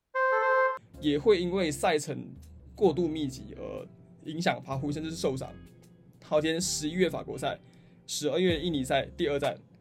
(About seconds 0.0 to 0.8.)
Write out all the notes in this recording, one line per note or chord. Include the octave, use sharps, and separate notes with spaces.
C5
A4
C5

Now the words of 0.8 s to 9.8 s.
也会因为赛程过度密集而影响发挥，甚至是受伤。桃田十一月法国赛，十二月印尼赛第二站。